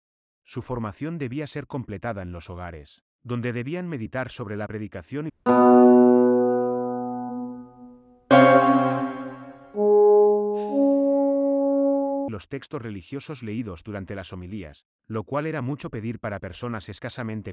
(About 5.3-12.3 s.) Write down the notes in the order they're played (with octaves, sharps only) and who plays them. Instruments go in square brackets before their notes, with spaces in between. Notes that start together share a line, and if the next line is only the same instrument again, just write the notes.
[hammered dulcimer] B2 B3
[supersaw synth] C3 C4 C#4 [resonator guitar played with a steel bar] C5 C#5 F5
[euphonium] G#3
C#4